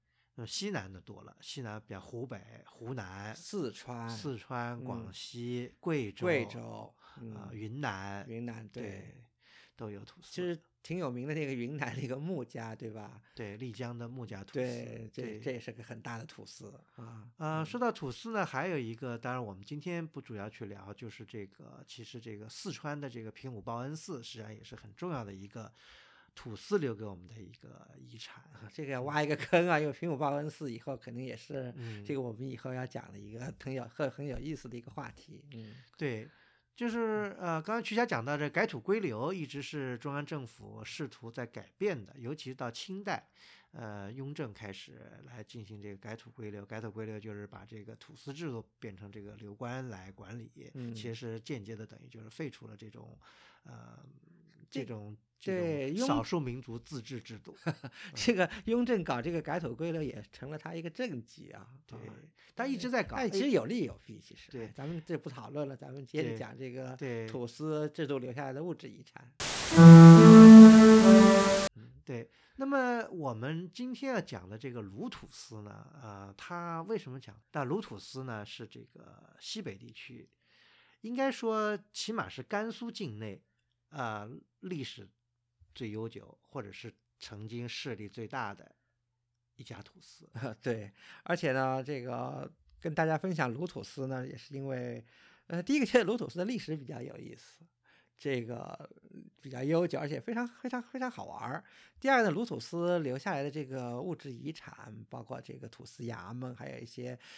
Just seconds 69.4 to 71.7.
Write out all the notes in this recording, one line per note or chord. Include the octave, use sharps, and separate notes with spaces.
E3
A3
A3
G3